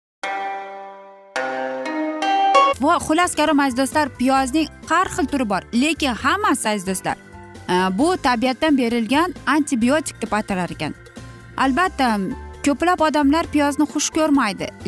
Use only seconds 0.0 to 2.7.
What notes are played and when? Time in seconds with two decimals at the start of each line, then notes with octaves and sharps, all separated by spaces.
0.23 G3
1.36 C3
1.85 D#4
2.22 G4
2.55 C#5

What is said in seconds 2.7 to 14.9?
va xullas karom aziz do'stlar piyozning har xil turi bor lekin hammasi aziz do'stlar e, bu tabiatdan berilgan antibiotik deb atalar ekan. Albatta ko'plab odamlar piyozni xush ko'rmaydi